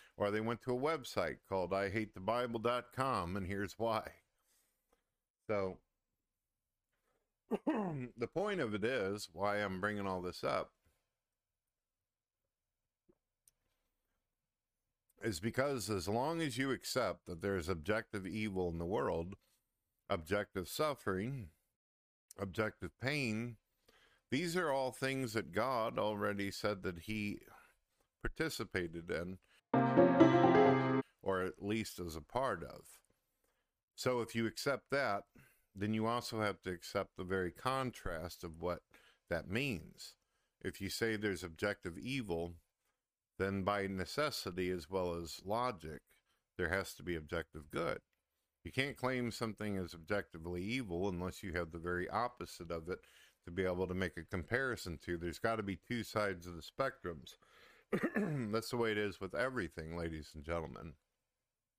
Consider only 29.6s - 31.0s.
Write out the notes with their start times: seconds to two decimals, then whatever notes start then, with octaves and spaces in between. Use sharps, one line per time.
29.73 C3 A#3
29.97 F3 C#4
30.20 C3 E4
30.32 F4
30.43 F3 G4
30.55 G#4
30.66 C3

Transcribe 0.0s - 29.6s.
Or they went to a website called IHateTheBible.com, and here's why. So, the point of it is why I'm bringing all this up is because as long as you accept that there's objective evil in the world, objective suffering, objective pain, these are all things that God already said that He participated in,